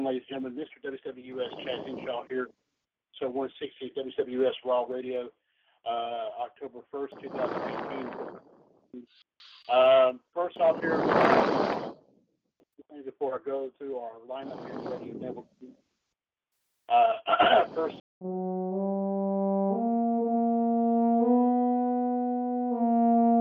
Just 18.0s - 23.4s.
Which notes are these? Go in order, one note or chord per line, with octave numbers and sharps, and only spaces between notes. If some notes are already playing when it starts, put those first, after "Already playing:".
F#3
G3
A#3
A#3
B3
A#3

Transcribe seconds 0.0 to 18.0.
ladies and gentlemen, Mr. WWS Chad Hinshaw here. So 160 WWS Raw Radio, uh, October 1st, 2018. Um, first off here, before I go to our lineup here, ready network. Uh, first